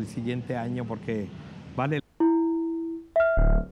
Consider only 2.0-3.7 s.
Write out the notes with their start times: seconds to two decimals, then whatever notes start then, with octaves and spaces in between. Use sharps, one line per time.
2.20 E4
3.16 E5 F6
3.37 D1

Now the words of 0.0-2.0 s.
el siguiente año? Porque vale